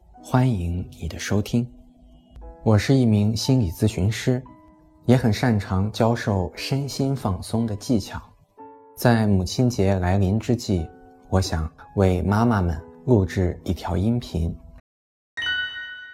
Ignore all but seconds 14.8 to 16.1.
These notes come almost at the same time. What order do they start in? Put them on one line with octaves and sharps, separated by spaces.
A#6 F#7 F#6